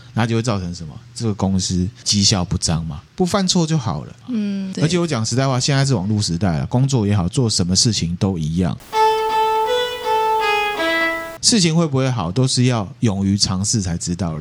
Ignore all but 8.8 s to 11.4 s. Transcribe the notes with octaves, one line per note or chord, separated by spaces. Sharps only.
A4
A4
B4
A4
G#4
E4